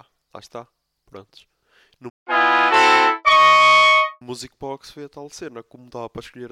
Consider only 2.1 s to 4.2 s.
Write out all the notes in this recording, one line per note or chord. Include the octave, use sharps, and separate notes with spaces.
B3 E4 F4 D#5 G#5
C4 E4 F#4 A4 A5
D#5 C#6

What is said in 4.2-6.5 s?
Music Box foi a tal cena. Como dava para escolher